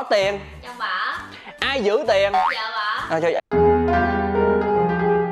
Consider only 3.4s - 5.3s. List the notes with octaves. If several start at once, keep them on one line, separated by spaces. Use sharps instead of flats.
E2 G#4
F4
G3 G4
G#3 A#4
G#4
F3
G4
G#4
G4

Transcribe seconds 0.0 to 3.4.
tiền? Chồng bỏ. Ai giữ tiền? Vợ bỏ. À, cho,